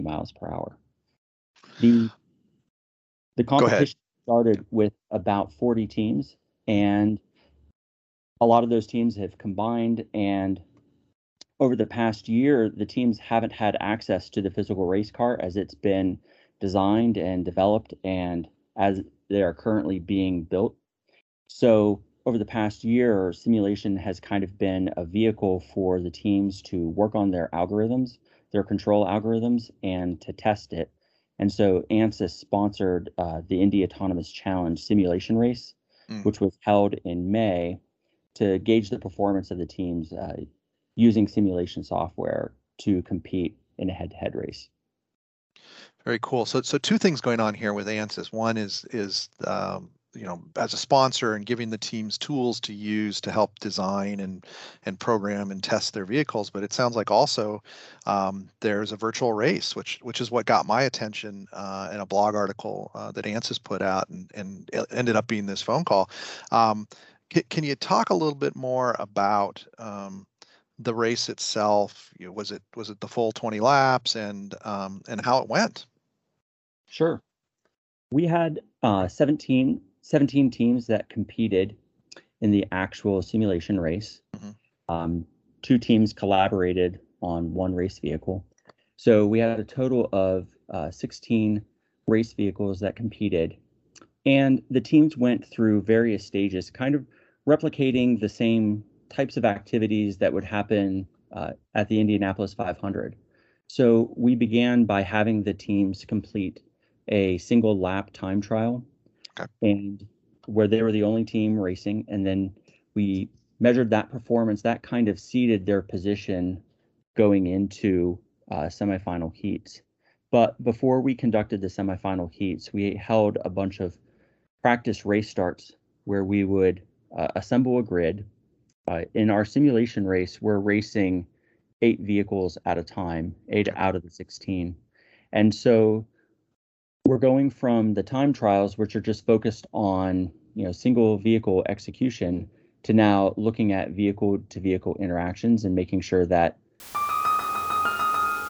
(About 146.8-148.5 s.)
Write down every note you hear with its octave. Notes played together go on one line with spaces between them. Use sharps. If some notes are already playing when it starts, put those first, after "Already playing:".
D6
D#6
D#6
D#6
D#6
D#6
F6
D#6
D#6